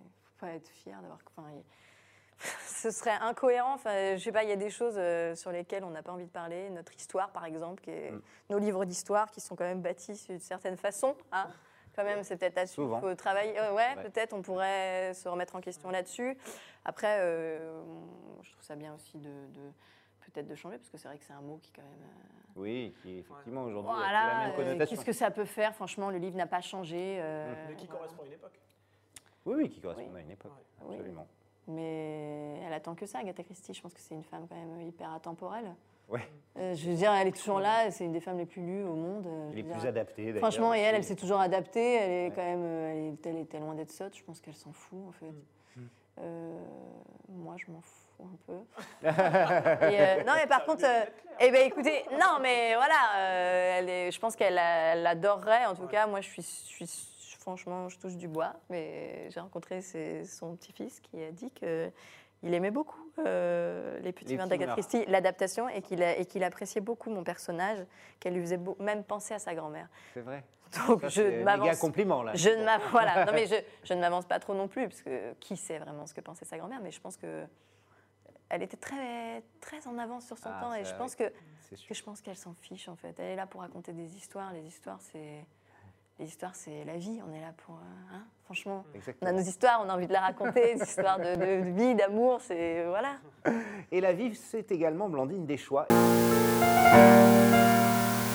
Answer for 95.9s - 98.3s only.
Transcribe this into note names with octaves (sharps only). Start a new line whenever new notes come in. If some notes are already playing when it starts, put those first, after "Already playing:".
Already playing: A#2 F3 A#3 G#4
A4
F5
F#5
F5
A#2 G3 A#3 F#5
F5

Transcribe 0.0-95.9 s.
faut pas être fier d'avoir, enfin, ce serait incohérent. Enfin, je sais pas, il y a des choses euh, sur lesquelles on n'a pas envie de parler. Notre histoire, par exemple, qui est- Mm. nos livres d'histoire, qui sont quand même bâtis d'une certaine façon, hein. Quand même, c'est peut-être là-dessus qu'il faut travailler. Euh, ouais, Ouais. peut-être on pourrait se remettre en question là-dessus. Après, euh, je trouve ça bien aussi de, de- peut-être de changer, parce que c'est vrai que c'est un mot qui quand même. euh, Oui, qui effectivement aujourd'hui a la voilà, même euh, connotation. qu'est-ce que ça peut faire Franchement, le livre n'a pas changé. euh, Mais qui voilà. correspond à une époque Oui, oui, qui correspond Oui. à une époque. Oui. Absolument. Mais elle attend que ça, Agatha Christie. Je pense que c'est une femme quand même hyper intemporelle. Ouais. Euh, je veux dire, elle est toujours là. C'est une des femmes les plus lues au monde. je Elle est plus dire. adaptée. d'ailleurs, Franchement, et elle, elle s'est toujours adaptée. Elle est Ouais. quand même, elle, est, elle était loin d'être sotte. Je pense qu'elle s'en fout en fait. Mm. Euh, moi, je m'en fous un peu. Et, euh, non, mais par contre, euh, eh ben, écoutez, non, mais voilà, euh, elle est, je pense qu'elle a- elle adorerait. En tout Ouais. cas, moi, je suis, je suis, franchement, je touche du bois. Mais j'ai rencontré ses- son petit-fils qui a dit que il aimait beaucoup euh, les petits vins meurtres. Christie, l'adaptation, et qu'il qu'il appréciait beaucoup mon personnage, qu'elle lui faisait beau- même penser à sa grand-mère. C'est vrai. Donc Ça, je ne m'avance. compliment là. Je ne m'avance. Voilà. Non, mais je, je ne m'avance pas trop non plus, parce que qui sait vraiment ce que pensait sa grand-mère, mais je pense que elle était très, très en avance sur son Ah, temps, et je pense que je pense qu'elle s'en fiche en fait. Elle est là pour raconter des histoires. Les histoires, c'est les histoires, c'est la vie. On est là pour, euh, hein, franchement. On a Exactement. nos histoires, on a envie de la raconter, des histoires de, de- de vie, d'amour, c'est voilà. Et la vie, c'est également Blandine des choix.